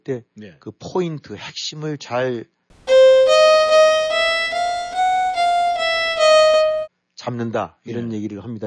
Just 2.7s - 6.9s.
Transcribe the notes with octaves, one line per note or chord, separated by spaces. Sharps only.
C5
D#5
D#5
E5
F5
F#5
F5
E5
D#5